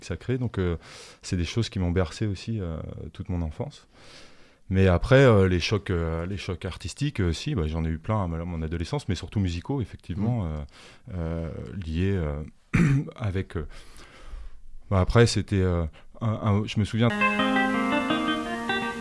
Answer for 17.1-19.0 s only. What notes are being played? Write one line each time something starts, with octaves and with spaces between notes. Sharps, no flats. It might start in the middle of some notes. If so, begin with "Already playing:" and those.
Already playing: G#3
C5
C4 D#5
G4
A#3
D4
A#3 D#4
D#4
A#3 F4
G4
A#3